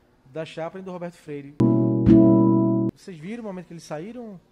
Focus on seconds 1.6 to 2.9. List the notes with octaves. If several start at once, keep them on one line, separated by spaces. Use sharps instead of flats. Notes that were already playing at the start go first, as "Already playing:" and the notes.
Already playing: B2 G3 A#3 C#4 E4
B2 G3 A#3 C#4 E4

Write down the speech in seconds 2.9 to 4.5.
Vocês viram o momento que eles saíram?